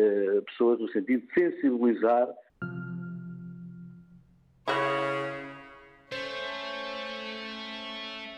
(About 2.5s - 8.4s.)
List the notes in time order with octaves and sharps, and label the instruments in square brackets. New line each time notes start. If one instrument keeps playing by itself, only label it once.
[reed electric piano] C3 F3 F6
[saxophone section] C#3 [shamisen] E4 F#4 [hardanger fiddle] C#5 [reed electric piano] D#6
[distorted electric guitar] A3 [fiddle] C#4 [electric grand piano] C5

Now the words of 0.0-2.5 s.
pessoas no sentido de sensibilizar